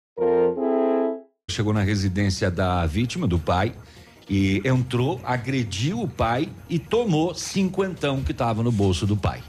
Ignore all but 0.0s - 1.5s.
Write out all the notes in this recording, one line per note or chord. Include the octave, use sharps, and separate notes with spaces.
F2 F3 A#4
C4 E4 G#4 A4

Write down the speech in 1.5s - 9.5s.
chegou na residência da vítima, do pai, e entrou, agrediu o pai e tomou cinquentão que estava no bolso do pai.